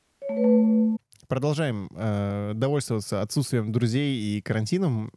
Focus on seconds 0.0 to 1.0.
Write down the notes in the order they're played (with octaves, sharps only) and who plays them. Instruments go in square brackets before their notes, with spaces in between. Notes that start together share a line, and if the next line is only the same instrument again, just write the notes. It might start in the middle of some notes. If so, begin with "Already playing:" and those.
[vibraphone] C#5
A3
B4
A3